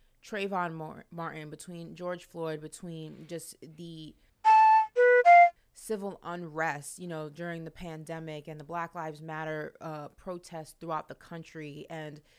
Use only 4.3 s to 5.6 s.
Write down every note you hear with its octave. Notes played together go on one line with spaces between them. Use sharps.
A5
B4
F5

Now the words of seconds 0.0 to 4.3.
Trayvon Martin, between George Floyd, between just the